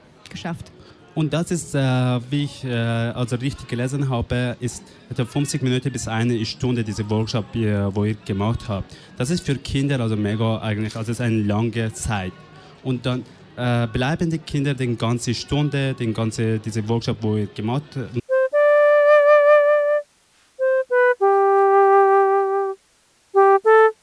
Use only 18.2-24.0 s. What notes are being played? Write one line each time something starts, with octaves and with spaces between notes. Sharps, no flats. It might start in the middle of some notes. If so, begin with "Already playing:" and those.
C5
D5
C5
B4
G4
G4
A4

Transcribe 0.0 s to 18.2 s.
geschafft. Und das ist, äh, wie ich äh, also richtig gelesen habe, ist etwa 50 Minuten bis eine Stunde diese Workshop, äh, wo ihr gemacht habt. Das ist für Kinder also mega eigentlich, also es ist eine lange Zeit. Und dann äh, bleiben die Kinder die ganze Stunde, den ganze diese Workshop, wo ihr gemacht,